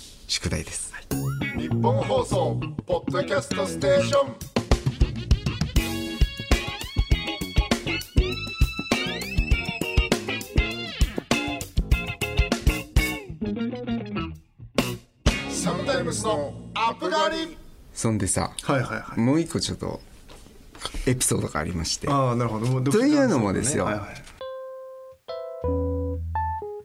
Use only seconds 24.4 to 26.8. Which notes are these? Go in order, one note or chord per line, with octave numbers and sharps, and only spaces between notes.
C5
B4 C5 E5
E2 C#4 B4
A5
G#4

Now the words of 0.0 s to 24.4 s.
宿題です、日本放送ポッドキャストステーション。サムタイムスのアップガリそんでさはいはいはい。もう一個ちょっとエピソードがありまして。ああなるほど。もうというのもですよ、はいはい